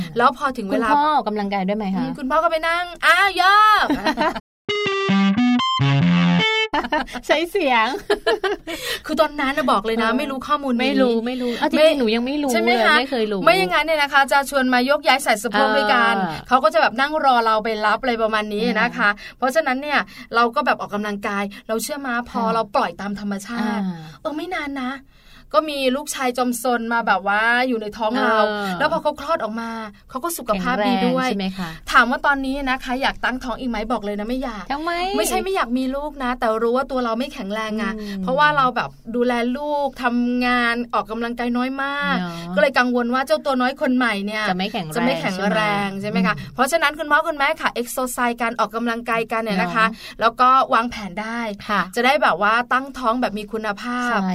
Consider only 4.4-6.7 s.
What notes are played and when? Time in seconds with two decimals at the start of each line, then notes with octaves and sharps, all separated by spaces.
4.69 G#4
4.87 G4
5.10 G3
5.37 B3
5.60 C6
5.80 C#3
6.02 F2
6.39 A4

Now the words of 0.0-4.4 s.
แล้วพอถึงเวลาคุณพ่อกำลังกายด้วยไหมคะคุณพ่อก็ไปนั่งอ้าวยอก